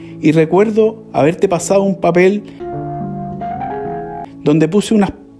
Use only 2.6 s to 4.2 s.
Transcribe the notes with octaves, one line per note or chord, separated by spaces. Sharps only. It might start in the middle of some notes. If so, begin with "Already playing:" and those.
Already playing: D2 F4 F5
D3
G3
D2
F5
F#5
C3 G5
G#4 G#5
E3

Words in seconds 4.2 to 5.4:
donde puse unas